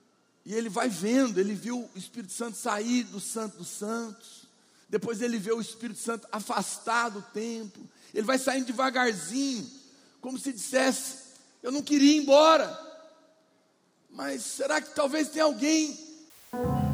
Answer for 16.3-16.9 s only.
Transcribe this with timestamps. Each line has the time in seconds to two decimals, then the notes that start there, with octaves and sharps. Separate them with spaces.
16.53 B3
16.63 E2 C#3 E3 G#3 C4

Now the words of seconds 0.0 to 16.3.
e ele vai vendo, ele viu o Espírito Santo sair do Santo dos Santos, depois ele vê o Espírito Santo afastar do templo, ele vai saindo devagarzinho, como se dissesse: Eu não queria ir embora, mas será que talvez tenha alguém